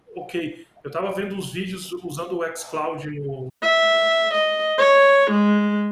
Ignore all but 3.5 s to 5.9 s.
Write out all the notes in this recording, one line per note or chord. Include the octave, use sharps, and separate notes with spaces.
E5
D#5
C#5
G#3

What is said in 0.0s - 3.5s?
ok. Eu estava vendo os vídeos usando o xCloud no,